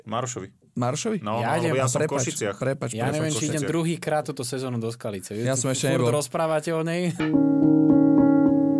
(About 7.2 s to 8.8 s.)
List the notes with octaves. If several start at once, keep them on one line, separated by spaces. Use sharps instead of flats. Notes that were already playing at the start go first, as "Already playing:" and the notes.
Already playing: D#3
C#4
D#3
C#4
C#4
C#4